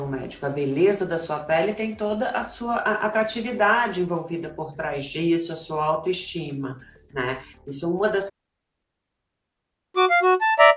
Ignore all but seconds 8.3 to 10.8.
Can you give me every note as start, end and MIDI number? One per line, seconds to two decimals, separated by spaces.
9.97 10.05 66
9.97 10.05 86
10.10 10.19 77
10.22 10.34 66
10.41 10.54 81
10.59 10.70 74
10.59 10.70 76
10.59 10.70 82